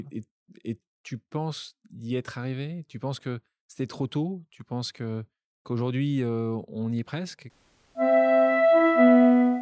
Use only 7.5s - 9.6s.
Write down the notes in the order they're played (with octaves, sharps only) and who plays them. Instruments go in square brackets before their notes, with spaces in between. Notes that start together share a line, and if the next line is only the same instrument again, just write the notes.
[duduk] C4 [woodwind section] E5
[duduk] E4
B3